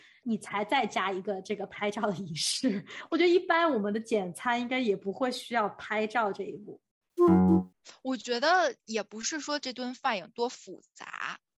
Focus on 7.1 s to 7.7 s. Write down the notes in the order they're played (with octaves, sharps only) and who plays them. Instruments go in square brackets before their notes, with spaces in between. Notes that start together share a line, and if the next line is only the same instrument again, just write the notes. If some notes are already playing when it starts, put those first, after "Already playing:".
[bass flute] F4
[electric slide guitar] F#2 [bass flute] E4
[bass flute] E4